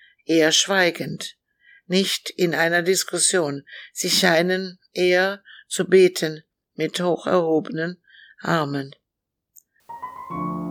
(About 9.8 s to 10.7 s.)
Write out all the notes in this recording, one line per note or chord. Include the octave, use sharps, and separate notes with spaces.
A#5
B5
C6
D2 D3 F3 C#6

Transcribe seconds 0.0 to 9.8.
eher schweigend, nicht in einer Diskussion. Sie scheinen eher zu beten mit hoch erhobenen Armen.